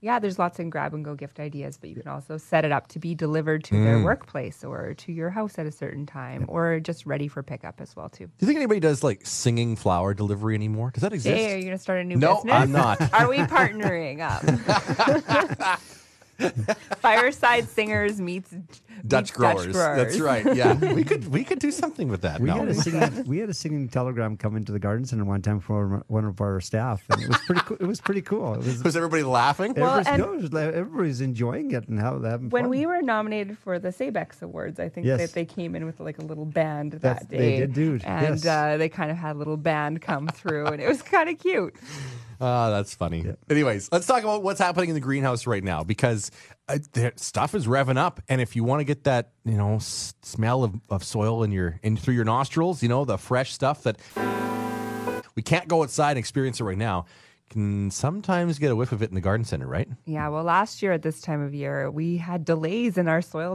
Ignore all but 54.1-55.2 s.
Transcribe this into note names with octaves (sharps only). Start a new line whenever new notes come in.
A2 G3 B3 G4
A2 B4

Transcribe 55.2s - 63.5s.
we can't go outside and experience it right now, can sometimes get a whiff of it in the garden center, right? Yeah, well, last year at this time of year, we had delays and our soil